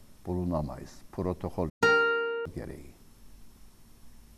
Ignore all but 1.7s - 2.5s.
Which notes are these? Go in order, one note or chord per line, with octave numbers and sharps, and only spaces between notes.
A#4